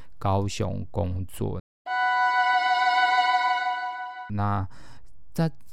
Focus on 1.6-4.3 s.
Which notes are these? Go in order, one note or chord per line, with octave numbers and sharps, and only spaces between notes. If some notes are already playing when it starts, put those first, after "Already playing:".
F#5 B5